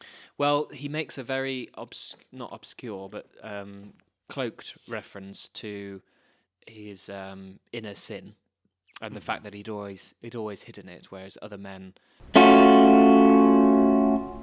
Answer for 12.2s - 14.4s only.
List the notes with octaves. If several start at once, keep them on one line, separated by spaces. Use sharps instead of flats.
A3 C#4 F4 F#4